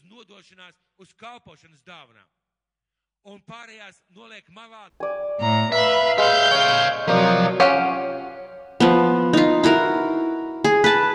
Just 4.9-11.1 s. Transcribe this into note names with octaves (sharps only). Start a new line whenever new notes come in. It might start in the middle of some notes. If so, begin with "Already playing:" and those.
D5 G#5
A2 A#5
B4 E5 F5 B5
G#3 E5 F5 G6
C#5 F5
C3 F3 F#3 A#4 D5
C#4 F4 G4 F5 F#5
F3 B3
D#4 F4
E4 F#4 A#4
G#4
B4 A5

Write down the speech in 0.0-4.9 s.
nodošanās, uz kalpošanas dāvanām? Un pārējās noliek malā,